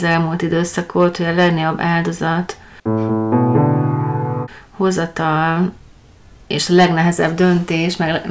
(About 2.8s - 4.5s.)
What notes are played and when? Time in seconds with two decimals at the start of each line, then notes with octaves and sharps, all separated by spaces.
2.86 A2
3.09 A2
3.32 B2
3.55 D3